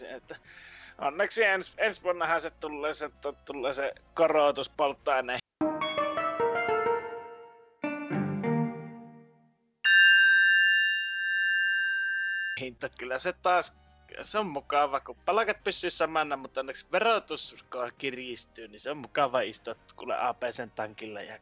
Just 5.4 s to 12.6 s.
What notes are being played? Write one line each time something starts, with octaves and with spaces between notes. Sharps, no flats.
D#4
C#6
D5
E5
A#4
F5
A4
A#4
D4
G2 D3 F3
D#2 A#3
G6 A6 F7